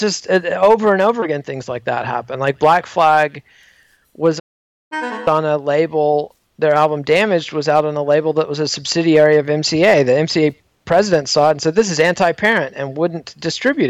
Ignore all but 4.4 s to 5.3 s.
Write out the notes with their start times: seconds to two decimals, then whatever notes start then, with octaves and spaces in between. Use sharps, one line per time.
4.92 D#4
5.02 B3
5.11 A3